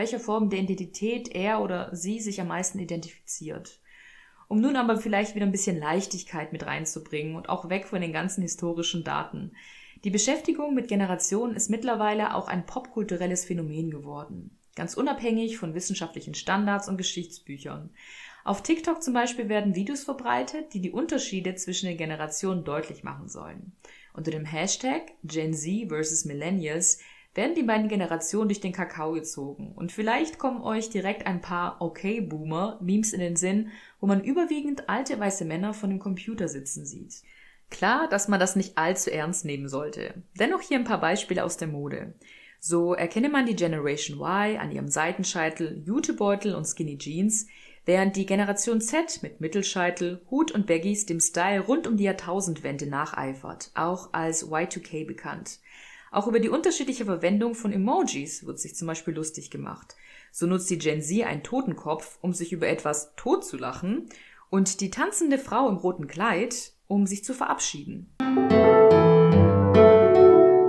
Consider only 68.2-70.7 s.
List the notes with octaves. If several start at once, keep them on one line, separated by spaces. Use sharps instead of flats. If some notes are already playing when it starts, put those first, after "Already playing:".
Already playing: C4
G4
A3 B4
A4
E3 A4
G2 B4
B4
A3 A4
F#4
F#4
E4